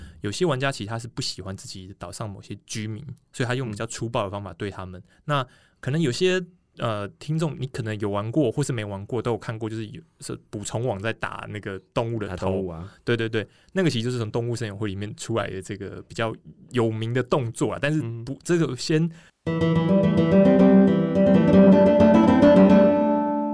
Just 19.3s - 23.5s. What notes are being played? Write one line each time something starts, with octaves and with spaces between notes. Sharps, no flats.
E3
E3
E3
G3
E3 A3
E3
G3
G3 C4
G3 C4
E3
G3
C4
E3 A3
D4
G3 C4
A3 D4
A3 D4
A3 D4
C4 E4
D4
C4 E4
A3 D4
G3 C4
A3 D4